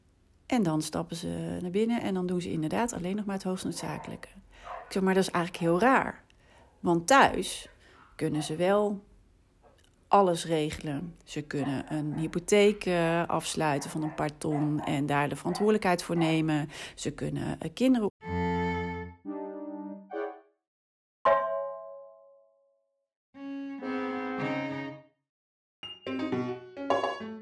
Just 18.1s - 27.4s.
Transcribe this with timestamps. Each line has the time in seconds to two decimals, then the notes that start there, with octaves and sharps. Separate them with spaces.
18.25 F2 A4
19.24 G3 D4 D#4
20.09 E4 G#4 C#5 D5 F#5 G5
21.25 C#5 E5 G#5 C6
23.36 C#4
23.82 G#2 B3 C4
24.37 C#3 D#4
25.83 F7
26.07 C4
26.19 D#4
26.32 B2
26.48 F#4
26.77 C#4
26.90 C#5
27.04 C#5
27.20 A3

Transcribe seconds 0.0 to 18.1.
En dan stappen ze naar binnen en dan doen ze inderdaad alleen nog maar het hoogst noodzakelijke. Ik zeg maar, dat is eigenlijk heel raar. Want thuis kunnen ze wel alles regelen. Ze kunnen een hypotheek uh, afsluiten van een paar ton en daar de verantwoordelijkheid voor nemen. Ze kunnen uh, kinderen